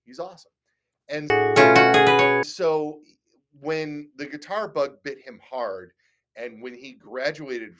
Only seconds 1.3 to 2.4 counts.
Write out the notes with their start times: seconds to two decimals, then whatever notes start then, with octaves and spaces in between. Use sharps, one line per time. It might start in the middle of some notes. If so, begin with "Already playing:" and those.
Already playing: A2 D4 F#4 G#4
1.56 B2 A3 C#4 F4
1.76 F#4
1.94 G#4
2.07 B4
2.19 C#5